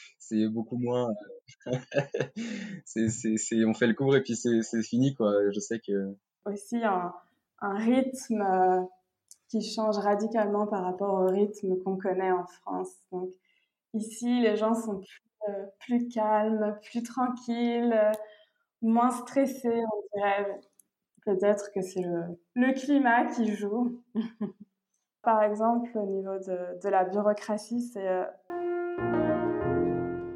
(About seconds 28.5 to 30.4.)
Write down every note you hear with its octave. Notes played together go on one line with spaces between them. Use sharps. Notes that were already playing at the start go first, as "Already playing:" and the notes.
Already playing: F4
A#1 A#2 F4
D#4
F4
G#4
F1 F2 D#3 F4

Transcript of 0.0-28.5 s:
c'est beaucoup moins, c'est, c'est, c'est, on fait le cours et puis c'est, c'est fini, quoi. Je sais que. Aussi, un, un rythme euh, qui change radicalement par rapport au rythme qu'on connaît en France. Donc, ici, les gens sont plus, euh, plus calmes, plus tranquilles, euh, moins stressés, on dirait. Peut-être que c'est le, le climat qui joue. Par exemple, au niveau de, de la bureaucratie, c'est euh,